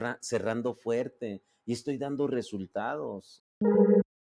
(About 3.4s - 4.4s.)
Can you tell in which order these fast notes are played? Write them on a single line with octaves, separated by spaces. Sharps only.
G#3 A#4 G#4 B4 G3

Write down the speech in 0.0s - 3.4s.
cerrando fuerte y estoy dando resultados.